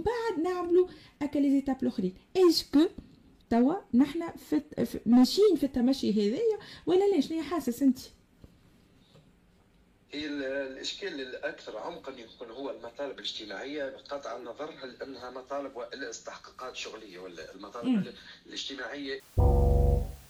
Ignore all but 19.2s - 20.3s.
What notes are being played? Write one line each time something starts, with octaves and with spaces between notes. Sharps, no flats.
F#1 C#2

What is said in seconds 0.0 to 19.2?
بعد نعملوا هكا لي زيتاب الأخرين. اسكو توا نحن في ماشيين في التمشي هذايا ولا ليش شنو حاسس أنت؟ هي الإشكال الأكثر عمقا يكون هو المطالب الاجتماعية بقطع النظر هل إنها مطالب والا استحقاقات شغليه ولا المطالب م. الاجتماعية